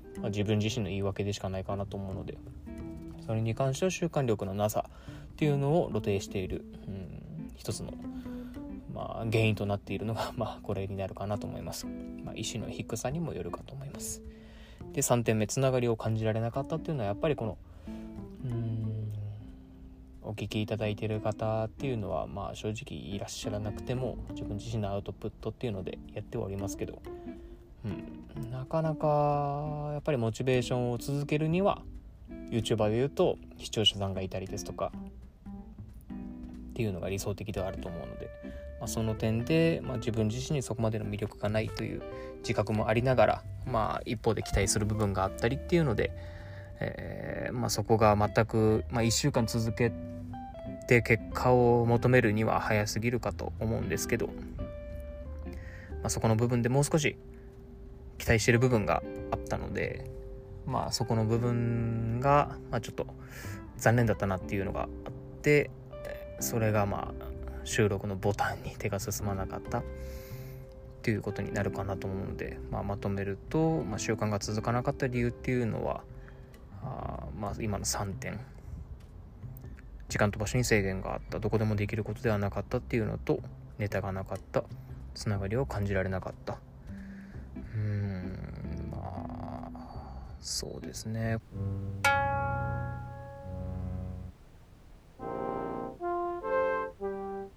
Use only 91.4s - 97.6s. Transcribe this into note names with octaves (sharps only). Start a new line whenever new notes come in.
A#1 G2
B1 F2 C#4
C2 F#2
A#1 D#2 C3 C4 A#4
F4
G2 A4 C5
G3 G4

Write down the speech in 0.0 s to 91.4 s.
自分自身の言い訳でしかないかなと思うのでそれに関しては習慣力のなさっていうのを露呈している、うん、一つのまあ、原因となっているのが、 まあ、これになるかなと思います。まあ、意志の低さにもよるかと思います。で、3点目、つながりを感じられなかったっていうのは、やっぱりこの、うん、お聞きいただいている方っていうのは、まあ、正直いらっしゃらなくても、自分自身のアウトプットっていうのでやっておりますけど、うん、なかなかやっぱりモチベーションを続けるには YouTuber で言うと視聴者さんがいたりですとか っていうのが理想的ではあると思うので、まあ、その点で、まあ、自分自身にそこまでの魅力がないという自覚もありながら、まあ、一方で期待する部分があったりっていうので、えー、まあ、そこが全く、まあ、1週間続け て結果を求めるには早すぎるかと思うんですけど、まあ、そこの部分でもう少し期待してる部分があったのでまあそこの部分が、まあ、ちょっと残念だったなっていうのがあってそれがまあ収録のボタンに手が進まなかったっていうことになるかなと思うので、まあ、まとめると、まあ、習慣が続かなかった理由っていうのは あまあ今の3点。時間と場所に制限があった。どこでもできることではなかったっていうのとネタがなかった。つながりを感じられなかった。そうですね。